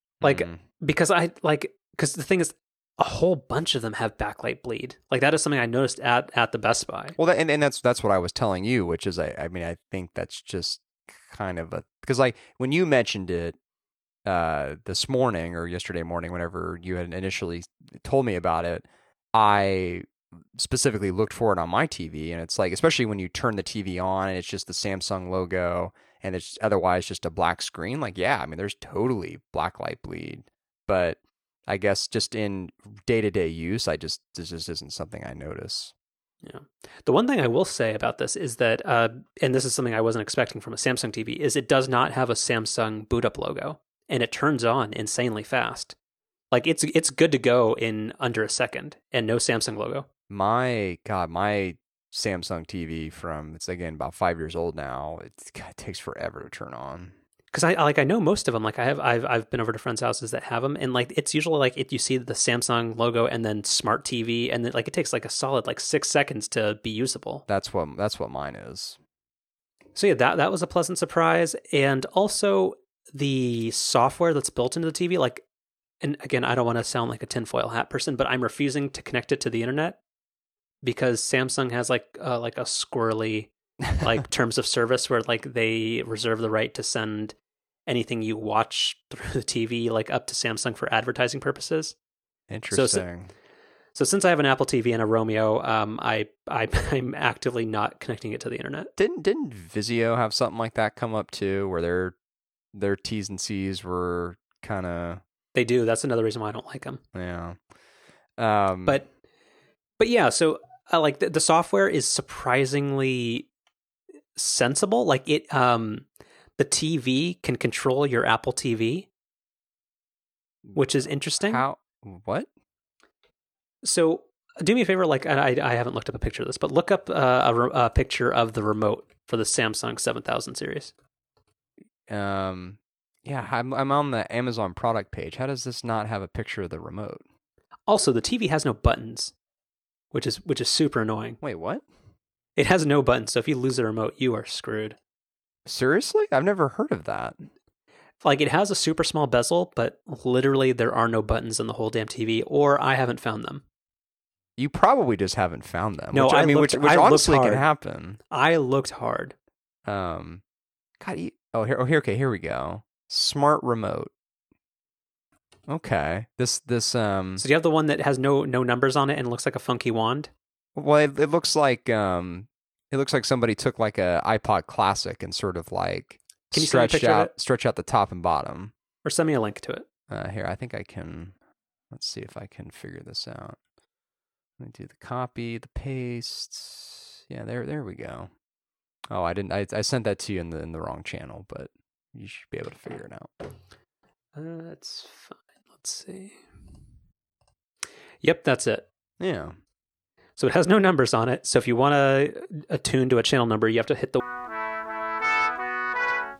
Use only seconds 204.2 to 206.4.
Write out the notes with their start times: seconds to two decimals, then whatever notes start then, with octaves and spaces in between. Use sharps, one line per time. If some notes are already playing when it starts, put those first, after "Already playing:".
Already playing: B3 F#4
204.47 A3 E4
204.83 A3 E4
205.20 B3 E4 A4
205.57 B3 F#4
205.94 A3 C#4 F#4 B4